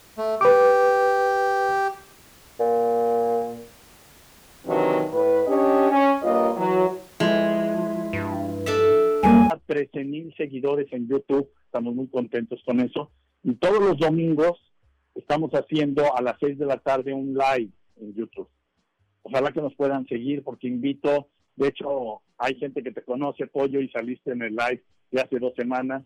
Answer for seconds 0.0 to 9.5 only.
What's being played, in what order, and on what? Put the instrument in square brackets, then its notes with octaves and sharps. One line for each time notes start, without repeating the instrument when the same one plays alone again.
[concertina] A3
[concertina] G4 [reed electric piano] B4 D6
[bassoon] A#2
[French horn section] C3 D#3 E3 F#3 D4
A2 B4
C#4 D4 G4 C#5 D#5
C#4
G2 A#3 F4 C#5 D#5
E3 F#3
[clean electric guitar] F3 E4 [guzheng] G#3
[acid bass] G2
[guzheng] D4 A4 E5
[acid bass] E2 [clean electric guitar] G2 F#3 A#3 [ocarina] G#5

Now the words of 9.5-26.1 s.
a 13 mil seguidores en YouTube, estamos muy contentos con eso. Y todos los domingos estamos haciendo a las 6 de la tarde un live en YouTube. Ojalá que nos puedan seguir porque invito, de hecho, hay gente que te conoce, Pollo, y saliste en el live de hace dos semanas.